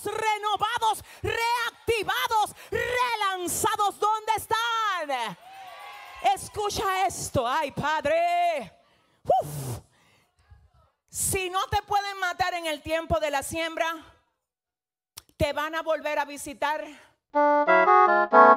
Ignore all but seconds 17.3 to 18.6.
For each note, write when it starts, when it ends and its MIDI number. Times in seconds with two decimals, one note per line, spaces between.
17.35 17.62 62
17.67 17.84 54
17.67 17.84 64
17.67 17.84 76
17.67 17.84 77
17.86 18.06 66
17.86 18.06 68
18.07 18.24 56
18.07 18.24 65
18.32 18.52 57
18.32 18.52 59
18.32 18.52 61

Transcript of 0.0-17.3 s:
renovados, reactivados, relanzados. ¿Dónde están? Escucha esto. Ay, Padre. Si no te pueden matar en el tiempo de la siembra, te van a volver a visitar